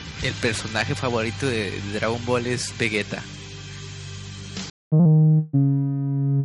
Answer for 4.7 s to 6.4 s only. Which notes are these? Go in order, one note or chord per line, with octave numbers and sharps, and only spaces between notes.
D#3
F3
D#3
C#3